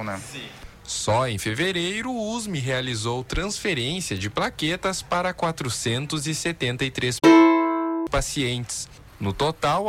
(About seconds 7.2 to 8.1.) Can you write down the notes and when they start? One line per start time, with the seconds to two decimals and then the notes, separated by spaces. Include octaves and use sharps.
7.24 E4 A4 C5